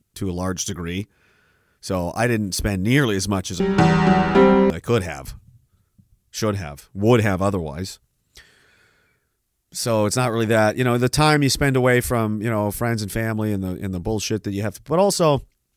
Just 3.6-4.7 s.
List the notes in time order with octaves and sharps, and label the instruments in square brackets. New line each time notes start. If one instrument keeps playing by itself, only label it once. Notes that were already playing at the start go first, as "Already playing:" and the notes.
Already playing: [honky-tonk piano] F#3 [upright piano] G3
[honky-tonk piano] E2
F#3
[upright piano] G3 [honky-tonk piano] C4